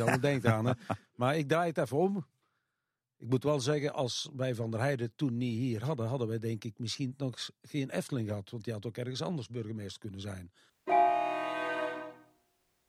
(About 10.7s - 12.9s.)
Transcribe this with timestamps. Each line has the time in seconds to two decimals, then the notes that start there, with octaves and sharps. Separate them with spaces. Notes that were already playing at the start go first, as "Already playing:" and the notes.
10.87 B2 E3 D#4 F#4 F5 G#5